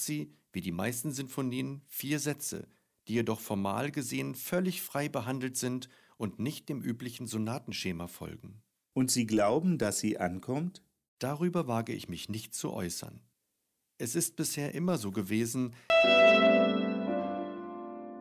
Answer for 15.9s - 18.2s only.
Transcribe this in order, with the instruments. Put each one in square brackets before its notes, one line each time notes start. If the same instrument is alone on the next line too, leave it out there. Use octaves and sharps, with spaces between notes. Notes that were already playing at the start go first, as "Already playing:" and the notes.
Already playing: [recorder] E5
[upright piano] G3 B3
A3 C4
B3 D4
D4 F4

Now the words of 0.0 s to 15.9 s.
sie, wie die meisten Sinfonien, vier Sätze, die jedoch formal gesehen völlig frei behandelt sind und nicht dem üblichen Sonatenschema folgen. Und Sie glauben, dass sie ankommt? Darüber wage ich mich nicht zu äußern. Es ist bisher immer so gewesen,